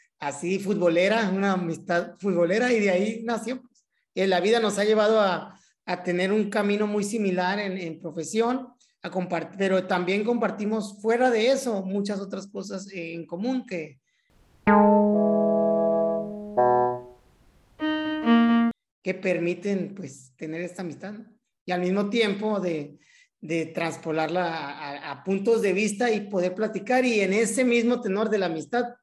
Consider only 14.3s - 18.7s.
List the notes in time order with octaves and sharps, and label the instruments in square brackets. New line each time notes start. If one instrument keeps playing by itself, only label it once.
[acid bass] G#3 [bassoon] A4
[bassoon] E3
B2
[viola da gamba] D#4
A#3